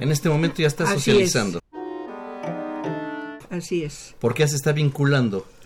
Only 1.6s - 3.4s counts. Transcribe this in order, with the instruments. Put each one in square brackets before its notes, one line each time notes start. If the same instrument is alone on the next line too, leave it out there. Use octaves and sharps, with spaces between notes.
[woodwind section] C#2 D#4 [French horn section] F4 F#4
[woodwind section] G3 G#3 B3 [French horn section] A4
[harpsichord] F3 D4 [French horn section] D#4
[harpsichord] C3 D#3 [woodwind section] A3 D4